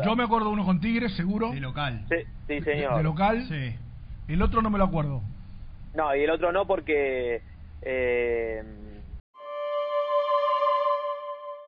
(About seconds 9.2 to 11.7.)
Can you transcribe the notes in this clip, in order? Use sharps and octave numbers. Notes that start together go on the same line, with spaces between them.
D5 C6